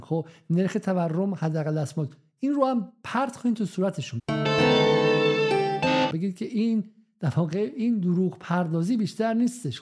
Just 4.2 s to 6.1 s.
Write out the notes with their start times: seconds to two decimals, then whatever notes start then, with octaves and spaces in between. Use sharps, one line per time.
4.28 D3 A3 D#4 A4
4.46 A4 C5
4.58 D#3 E3 G#3 B3 C#4 D#4
5.51 G4
5.83 E3 C4 D#4 D#5 A5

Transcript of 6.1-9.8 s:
بگید که این در واقع این دروغ پردازی بیشتر نیستش.